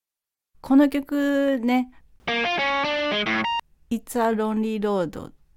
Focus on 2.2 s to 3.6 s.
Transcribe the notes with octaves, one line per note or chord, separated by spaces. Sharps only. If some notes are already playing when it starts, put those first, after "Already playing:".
A#3
F4
C#4
D4
G#3
A2
A#5